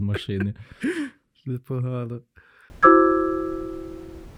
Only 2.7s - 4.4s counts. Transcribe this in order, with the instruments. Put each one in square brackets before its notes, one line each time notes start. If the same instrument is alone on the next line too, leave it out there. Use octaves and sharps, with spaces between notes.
[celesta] E4 F#4 C5 D6 E6 G#6